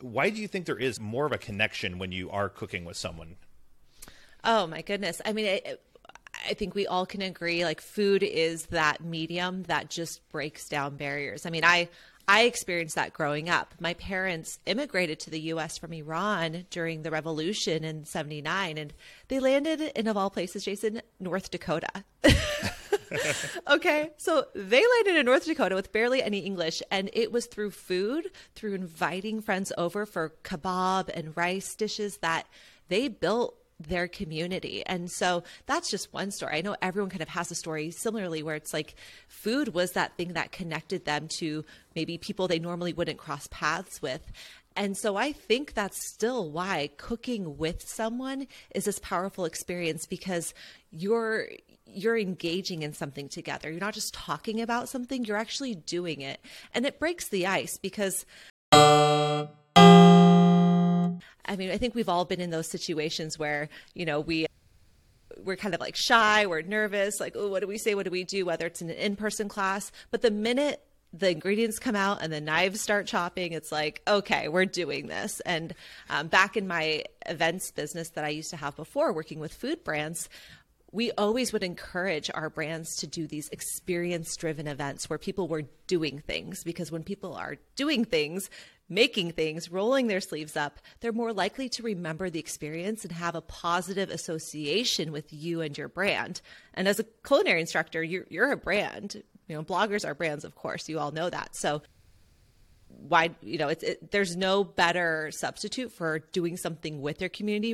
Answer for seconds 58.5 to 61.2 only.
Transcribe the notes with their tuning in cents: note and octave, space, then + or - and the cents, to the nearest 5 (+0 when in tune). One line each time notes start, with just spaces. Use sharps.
D3 +30 D4 +0
F3 +0 G4 +40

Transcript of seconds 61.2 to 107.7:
I mean, I think we've all been in those situations where, you know, we we're kind of like shy, we're nervous, like, oh, what do we say? What do we do? Whether it's in an in person class. But the minute the ingredients come out and the knives start chopping, it's like, okay, we're doing this. And um, back in my events business that I used to have before, working with food brands, we always would encourage our brands to do these experience driven events where people were doing things because when people are doing things, making things, rolling their sleeves up, they're more likely to remember the experience and have a positive association with you and your brand. And as a culinary instructor, you're, you're a brand. You know, bloggers are brands, of course. You all know that. So why you know it's it, there's no better substitute for doing something with your community